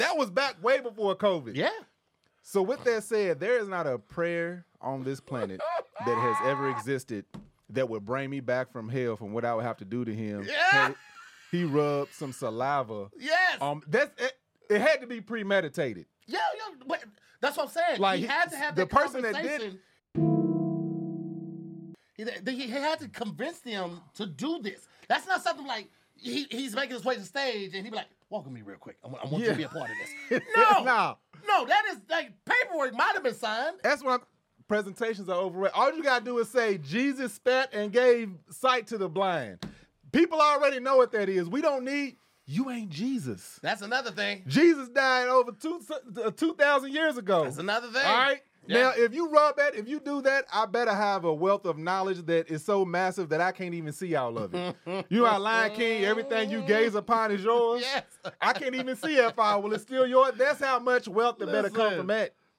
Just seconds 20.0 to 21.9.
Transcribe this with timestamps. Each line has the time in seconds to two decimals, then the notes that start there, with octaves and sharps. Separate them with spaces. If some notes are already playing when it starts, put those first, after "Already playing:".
20.15 D#3 F#3 A3 B3 E4 F4